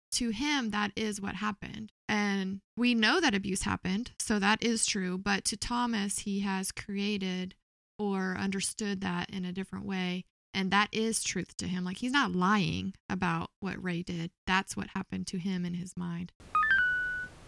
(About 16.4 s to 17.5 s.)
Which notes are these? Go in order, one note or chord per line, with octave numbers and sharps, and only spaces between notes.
D#6
A6
G6
F#6